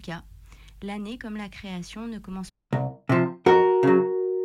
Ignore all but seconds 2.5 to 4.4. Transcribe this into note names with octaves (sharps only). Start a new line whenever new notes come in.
C2
C3 F3
F2 F#4 A#4
C#3 F#3